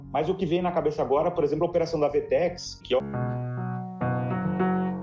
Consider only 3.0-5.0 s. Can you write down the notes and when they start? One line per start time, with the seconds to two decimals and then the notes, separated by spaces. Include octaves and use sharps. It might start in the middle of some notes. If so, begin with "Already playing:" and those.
Already playing: C#2
3.13 B2
3.57 F#3
4.01 F#1 B2 B3
4.30 F#3 F#4
4.44 F#1
4.59 F#3 F#4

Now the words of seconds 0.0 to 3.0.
Mas o que vem na cabeça agora, por exemplo, a operação da Vetex, que eu